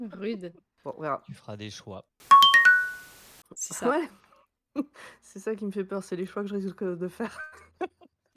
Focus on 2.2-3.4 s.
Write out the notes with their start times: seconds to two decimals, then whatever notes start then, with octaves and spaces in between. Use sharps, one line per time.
2.31 C#6
2.42 G7
2.54 A#6
2.65 F#6